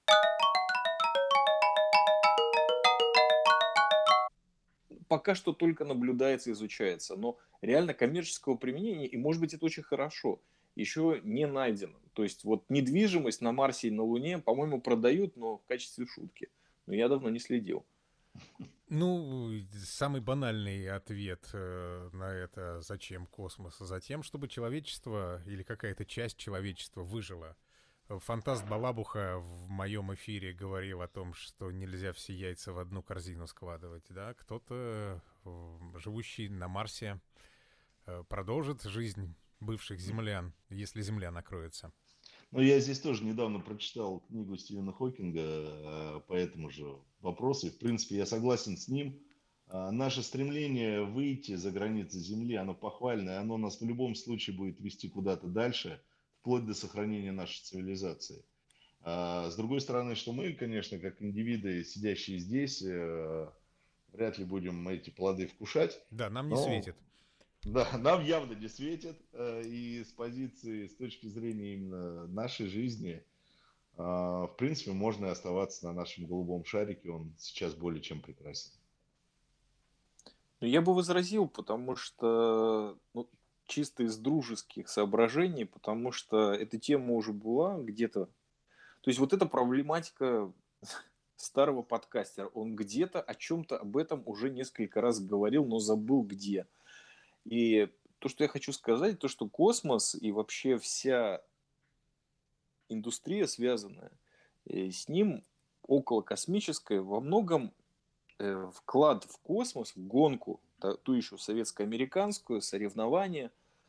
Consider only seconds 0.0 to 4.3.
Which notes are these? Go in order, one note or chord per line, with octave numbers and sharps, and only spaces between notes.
D#5 G#5 D#6 F#6
E5
A#5 C#6
F#5
F#6
B5
E5
A#5 E6
C#5
G#5 C#6
D#5
G#5 B5
D#5
G#5 B5
D#5
G#5 B5 E6
A#4
D#5 A#5
B4
F#5 A#5 D#6
A#4
D#5 F#5 B5
D#5
A#5 C#6 F#6
E5
G#5 C#6 F#6
D#5
F#5 C#6 E6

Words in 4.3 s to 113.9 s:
пока что только наблюдается, изучается. Но реально коммерческого применения, и может быть это очень хорошо– еще не найдено. То есть вот недвижимость на Марсе и на Луне, по-моему, продают, но в качестве шутки. Но я давно не следил. Ну, самый банальный ответ э, на это «Зачем космос?» Затем, чтобы человечество или какая-то часть человечества выжила. Фантаст Балабуха в моем эфире говорил о том, что нельзя все яйца в одну корзину складывать. Да? Кто-то, э, живущий на Марсе, э, продолжит жизнь бывших землян, если Земля накроется. Ну, я здесь тоже недавно прочитал книгу Стивена Хокинга э, по этому же вопросу. И, в принципе, я согласен с ним. Э, наше стремление выйти за границы Земли, оно похвальное, оно нас в любом случае будет вести куда-то дальше, вплоть до сохранения нашей цивилизации. А с другой стороны, что мы, конечно, как индивиды, сидящие здесь, вряд ли будем эти плоды вкушать. Да, нам не но... светит. Да, нам явно не светит. Э, и с позиции, с точки зрения именно нашей жизни, э, в принципе, можно оставаться на нашем голубом шарике. Он сейчас более чем прекрасен. Ну, я бы возразил, потому что ну, чисто из дружеских соображений, потому что эта тема уже была где-то. То есть вот эта проблематика старого подкастера, он где-то о чем-то об этом уже несколько раз говорил, но забыл где. И то, что я хочу сказать, то, что космос и вообще вся индустрия, связанная э, с ним, около космическая, во многом э, вклад в космос, в гонку, ту еще советско-американскую, соревнования,